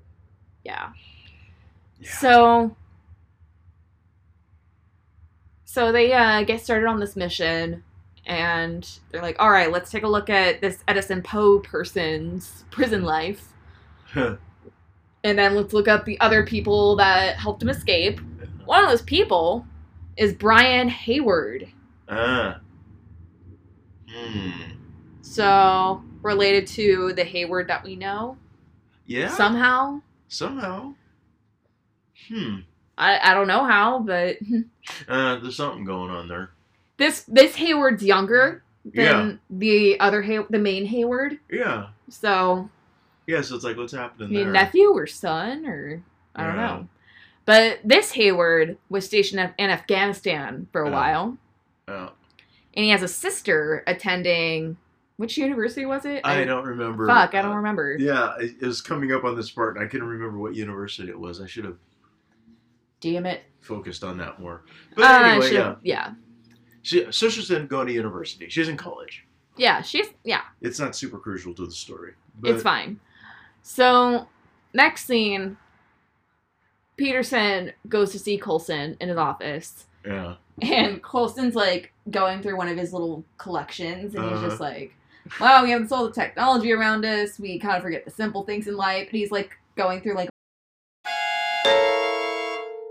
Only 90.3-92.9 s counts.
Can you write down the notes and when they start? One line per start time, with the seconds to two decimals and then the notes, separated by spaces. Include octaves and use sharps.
91.06 F5 F#5 G#5
91.65 E4 A4 A#4 C#5 C#6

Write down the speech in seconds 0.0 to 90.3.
Yeah. Yeah. So So they uh, get started on this mission and they're like, "All right, let's take a look at this Edison Po person's prison life." And then let's look up the other people that helped him escape. One of those people is Brian Hayward. ah. Hmm. So, related to the Hayward that we know Yeah. somehow. Somehow. Hmm. I, I don't know how, but Uh, there's something going on there. this this Hayward's younger than Yeah. the other Hay- the main Hayward. Yeah. So, Yeah. So it's like, what's happening there? nephew or son or I don't Yeah. know. But this Hayward was stationed in Afghanistan for a Yeah. while, Oh, and he has a sister attending. Which university was it? I don't remember. Fuck, I don't Uh, remember. Yeah, it it was coming up on this part, and I couldn't remember what university it was. I should have Damn it. focused on that more. But Uh, anyway, she- yeah. yeah, She, so she's in going to university. She's in college. yeah. She's yeah. It's not super crucial to the story. But, It's fine. So, next scene, Peterson goes to see Coulson in his office, Yeah. and Coulson's like going through one of his little collections, and he's Uh-huh. just like, "Wow, we haven't sold the technology around us. We kind of forget the simple things in life." And he's like going through like